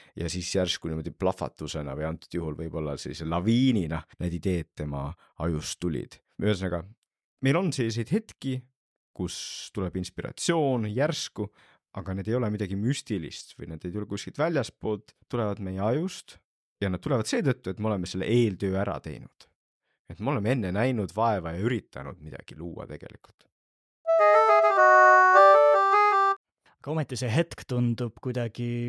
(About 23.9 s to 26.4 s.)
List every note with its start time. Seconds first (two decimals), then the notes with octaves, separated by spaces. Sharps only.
24.07 E5
24.19 G#4 D#5
24.34 A4
24.48 G#4 E5
24.63 G#4
24.70 G4
24.77 F#4 D#5
25.34 G4 D5
25.54 A4
25.73 G4
25.92 G#4
26.11 G4